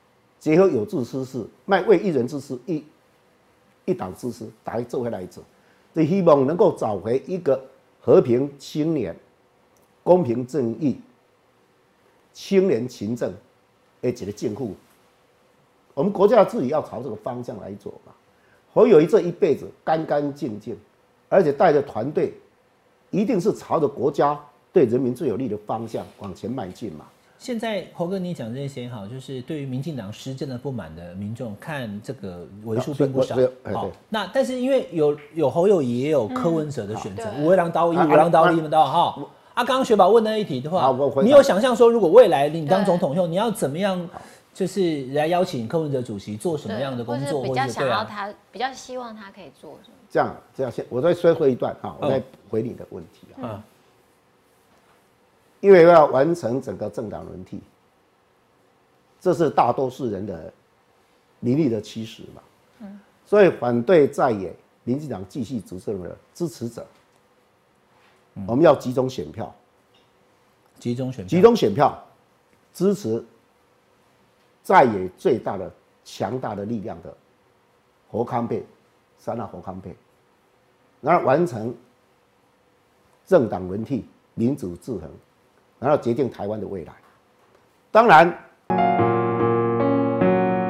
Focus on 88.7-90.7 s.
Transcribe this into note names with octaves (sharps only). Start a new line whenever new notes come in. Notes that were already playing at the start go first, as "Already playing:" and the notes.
Already playing: A#2 F#3 C#4 G#5
F5
A#2
A#2
C#4
F#3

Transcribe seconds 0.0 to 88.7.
结合有志之士，卖为一人之私，一一党之私，打一做回来者，这希望能够找回一个和平、清廉、公平正义、清廉勤政的一个政府。我们国家自己要朝这个方向来做嘛。侯友谊这一辈子干干净净，而且带着团队，一定是朝着国家对人民最有利的方向往前迈进嘛。现在侯哥你讲这些哈，就是对于民进党施政的不满的民众，看这个为数并不少。好，那但是因为有有侯友谊，也有柯文哲的选择，对五位郎刀一，啊五郎刀啊一，你们刀哈。啊，刚刚雪宝问那一题的话你有想象说，如果未来你当对总统以后，你要怎么样，就是来邀请柯文哲主席做什么样的工作，比较想要？他，比较希望他可以做什么？这样这样先，我再说回一段啊，我嗯再回你的问题啊。嗯因为要完成整个政党轮替，这是大多数人的民意的驱使嘛。嗯，所以反对在野民进党继续执政的支持者，我们要集中选票，集中选票。集中选票支持在野最大的强大的力量的侯康配，三大侯康配，然后完成政党轮替、民主制衡，然后决定台湾的未来。当然，